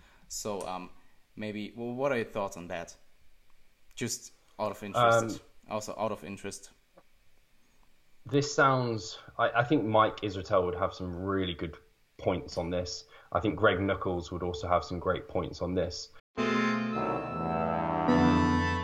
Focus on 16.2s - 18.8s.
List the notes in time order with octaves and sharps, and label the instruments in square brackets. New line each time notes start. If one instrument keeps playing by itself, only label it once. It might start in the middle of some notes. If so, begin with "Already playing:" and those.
[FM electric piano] B2 A3 [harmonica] G#3 C4 F4
[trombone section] C2 D#3 F#3 [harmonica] E6
[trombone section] E2 G2
[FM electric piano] F2 D3 [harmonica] A3 A5 B5 [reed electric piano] B3